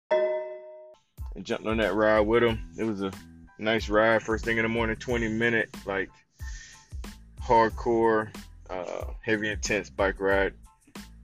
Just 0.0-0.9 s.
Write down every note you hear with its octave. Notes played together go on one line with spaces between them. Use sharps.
F#4 D#5 A#5